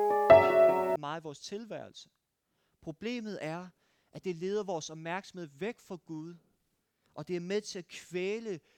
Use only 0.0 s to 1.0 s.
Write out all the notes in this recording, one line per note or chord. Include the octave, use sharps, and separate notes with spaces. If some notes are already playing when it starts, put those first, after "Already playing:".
Already playing: G#3 G#4
D5
F#3 E5
F#4
F#3